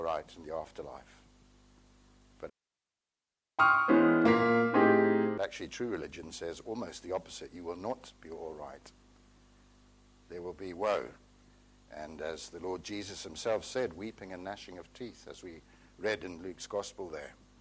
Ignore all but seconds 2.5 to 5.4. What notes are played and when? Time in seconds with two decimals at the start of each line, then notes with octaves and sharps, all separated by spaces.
3.59 G5 C6 C#6 D#6 F6
3.88 E3 G#3 B3 C5 C#5
4.24 A#2 A#3 F5 B6
4.73 A2 C4 D#4 G4 G#4